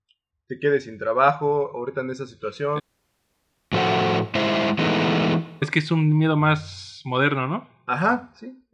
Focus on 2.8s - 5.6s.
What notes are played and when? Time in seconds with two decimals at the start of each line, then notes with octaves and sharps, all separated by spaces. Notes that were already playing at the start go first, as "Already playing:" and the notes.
3.73 A2 F3 F#4 A4 C5 F#5
4.35 G#3 E4 C5 D#5 E5
4.79 E3 G#3 A3 B3 D#4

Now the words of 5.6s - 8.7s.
Es que es un miedo más moderno, ¿no? Ajá, sí.